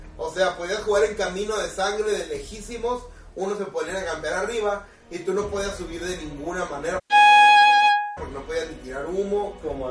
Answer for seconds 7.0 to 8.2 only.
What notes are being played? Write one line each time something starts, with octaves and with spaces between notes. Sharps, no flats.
G#5